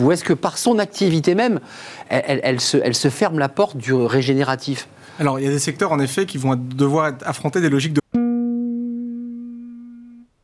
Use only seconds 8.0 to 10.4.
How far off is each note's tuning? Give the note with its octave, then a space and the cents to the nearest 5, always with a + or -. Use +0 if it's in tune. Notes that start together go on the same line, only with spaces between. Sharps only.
A#3 +40